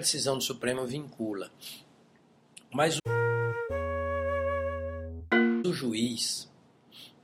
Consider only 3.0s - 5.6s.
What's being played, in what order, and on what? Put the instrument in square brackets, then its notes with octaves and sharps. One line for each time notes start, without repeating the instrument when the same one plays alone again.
[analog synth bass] A#2 [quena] A#4
[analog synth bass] E2 [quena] C#5
[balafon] A#3 F4 A#4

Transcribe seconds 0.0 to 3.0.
decisão do Supremo vincula, mas